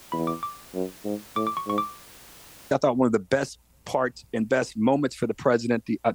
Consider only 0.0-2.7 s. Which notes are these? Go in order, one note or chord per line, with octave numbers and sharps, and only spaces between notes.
E2 B5
D6
D6
F#2
G#2
A2 D6
D6
C#6
G#2 C#6
D6